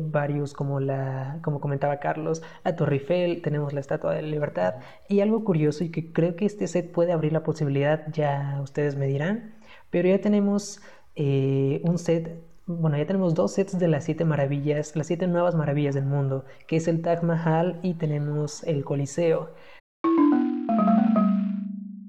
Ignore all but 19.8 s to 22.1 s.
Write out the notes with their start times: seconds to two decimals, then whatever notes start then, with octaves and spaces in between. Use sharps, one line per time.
20.04 E4
20.18 D4
20.32 B3
20.69 A3
20.79 G3
20.88 A3
20.98 B3
21.06 A3
21.16 G3